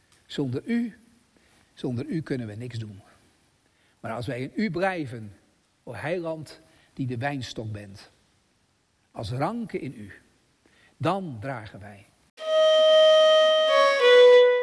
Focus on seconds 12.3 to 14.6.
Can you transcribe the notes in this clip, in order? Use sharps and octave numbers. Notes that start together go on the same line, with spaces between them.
D#5
C#5
B4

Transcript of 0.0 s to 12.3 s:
Zonder u, zonder u kunnen we niks doen. Maar als wij in u blijven, o heiland die de wijnstok bent, als ranken in u, dan dragen wij